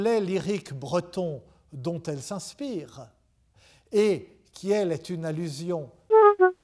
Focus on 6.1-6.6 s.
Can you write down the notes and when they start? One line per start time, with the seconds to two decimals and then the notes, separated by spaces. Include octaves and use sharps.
6.11 A4
6.22 G#4
6.39 F#4